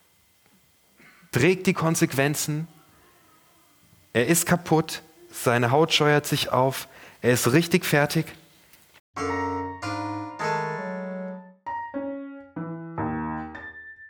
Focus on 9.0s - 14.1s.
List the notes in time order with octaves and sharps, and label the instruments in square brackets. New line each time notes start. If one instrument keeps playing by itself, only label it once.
[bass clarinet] F#2 [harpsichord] D3 A4 F5 [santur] C#6
[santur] A#5
[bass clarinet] G#2 [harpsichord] D4 F4 B4
[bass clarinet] D#3 [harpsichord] G#3 A3 B4 [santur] A5
[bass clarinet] F#3
[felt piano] A#5
C#4
E3
D#2
A6